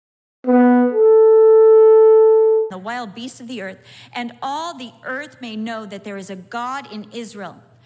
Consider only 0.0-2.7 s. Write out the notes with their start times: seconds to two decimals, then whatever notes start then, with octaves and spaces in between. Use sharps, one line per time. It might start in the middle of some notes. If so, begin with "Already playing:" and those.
0.47 B3
0.92 A4